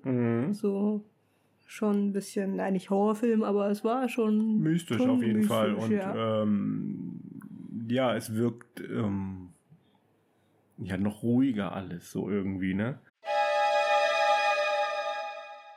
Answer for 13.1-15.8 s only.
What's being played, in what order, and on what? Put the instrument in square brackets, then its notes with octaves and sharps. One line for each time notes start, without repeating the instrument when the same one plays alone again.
[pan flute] D5 [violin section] E5 G#5 D#6